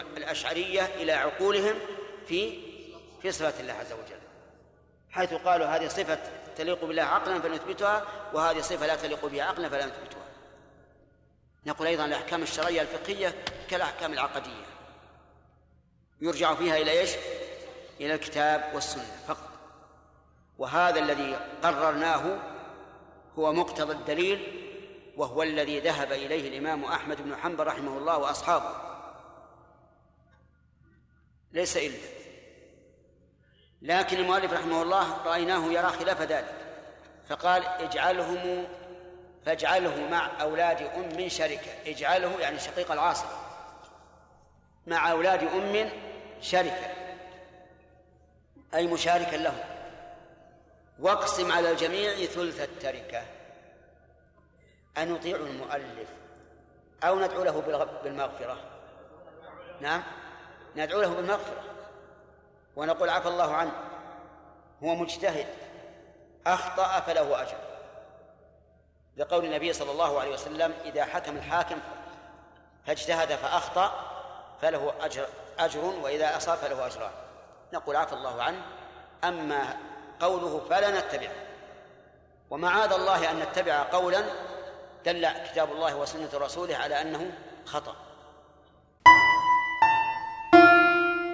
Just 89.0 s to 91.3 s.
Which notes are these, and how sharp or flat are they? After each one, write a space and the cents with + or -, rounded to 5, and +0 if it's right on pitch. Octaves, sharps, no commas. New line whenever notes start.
B5 +0
A5 +30
F4 -10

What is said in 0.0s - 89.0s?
الأشعرية إلى عقولهم في في صفات الله عز وجل. حيث قالوا هذه صفة تليق بالله عقلا فنثبتها وهذه صفة لا تليق بها عقلا فلا نثبتها. نقول أيضا الأحكام الشرعية الفقهية كالأحكام العقدية. يرجع فيها إلى إيش؟ إلى الكتاب والسنة فقط. وهذا الذي قررناه هو مقتضى الدليل وهو الذي ذهب إليه الإمام أحمد بن حنبل رحمه الله وأصحابه. ليس إلا. لكن المؤلف رحمه الله رأيناه يرى خلاف ذلك فقال اجعلهم فاجعله مع أولاد أم شركة. اجعله يعني شقيق العاصر مع أولاد أم شركة. أي مشاركا له. واقسم على الجميع ثلث التركة. أن يطيع المؤلف أو ندعو له بالمغفرة. نعم؟ ندعو له بالمغفرة. ونقول عفى الله عنه. هو مجتهد. أخطأ فله أجر. لقول النبي صلى الله عليه وسلم إذا حكم الحاكم فاجتهد فأخطأ فله أجر أجر وإذا أصاب فله أجران. نقول عفى الله عنه أما قوله فلا نتبعه ومعاذ الله أن نتبع قولا دل كتاب الله وسنة رسوله على أنه خطأ.